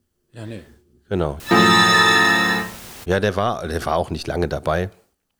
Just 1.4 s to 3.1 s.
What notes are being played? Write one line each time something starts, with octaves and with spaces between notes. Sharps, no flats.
F#2 A2 F3 A#5 D#6 E6 A6